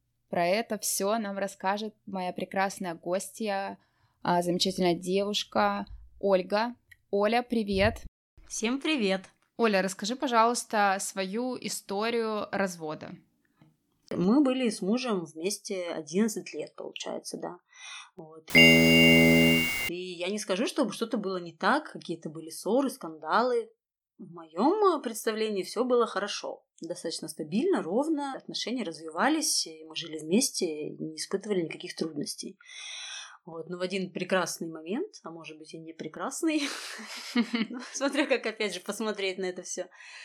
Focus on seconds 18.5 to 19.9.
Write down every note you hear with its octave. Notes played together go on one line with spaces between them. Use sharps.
E2 C7 C#7 F7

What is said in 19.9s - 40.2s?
И я не скажу, чтобы что-то было не так, какие-то были ссоры, скандалы. В моем представлении все было хорошо. Достаточно стабильно, ровно, отношения развивались, и мы жили вместе, не испытывали никаких трудностей. Вот. Но в один прекрасный момент, а может быть и не прекрасный, смотря как опять же посмотреть на это все,